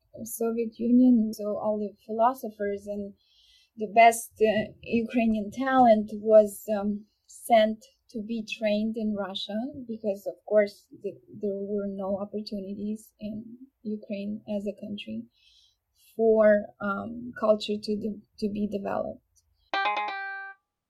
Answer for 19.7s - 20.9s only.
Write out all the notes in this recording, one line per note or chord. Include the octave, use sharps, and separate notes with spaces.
G4
G#3
G#3
G4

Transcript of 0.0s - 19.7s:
soviet union so all the philosophers and the best uh, ukrainian talent was um, sent to be trained in Russia because, of course, the, there were no opportunities in Ukraine as a country for um, culture to de- to be developed.